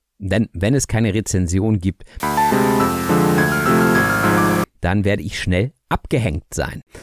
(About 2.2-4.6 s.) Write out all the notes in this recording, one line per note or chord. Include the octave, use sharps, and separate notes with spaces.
D2 B5
A5
C3 G#3 A5
F2 E6
D3 F3 G#3
D2 G#6
F6
C3 F3 A3 E6
F6
G#1 G#6
F6
G#2 F3 E6
D6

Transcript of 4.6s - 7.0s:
dann werde ich schnell abgehängt sein.